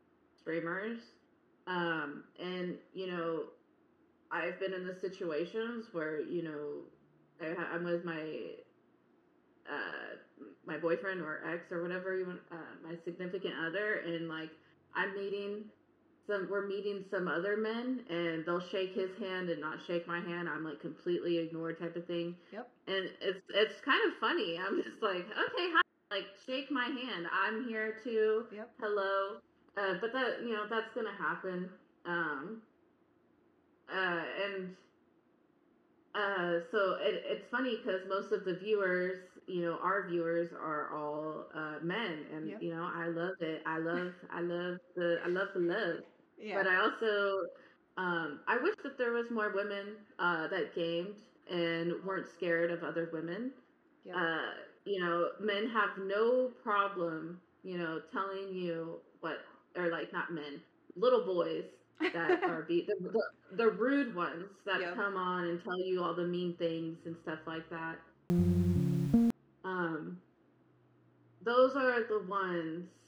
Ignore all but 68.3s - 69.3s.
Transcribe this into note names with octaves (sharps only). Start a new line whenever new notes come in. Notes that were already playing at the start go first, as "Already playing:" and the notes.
Already playing: F3
F#2
C#3
A#3